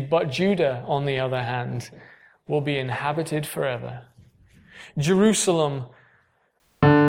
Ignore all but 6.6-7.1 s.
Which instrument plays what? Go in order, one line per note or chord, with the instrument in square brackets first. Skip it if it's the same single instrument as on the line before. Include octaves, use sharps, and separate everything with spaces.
[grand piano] D3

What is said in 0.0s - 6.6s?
but Judah, on the other hand, will be inhabited forever. Jerusalem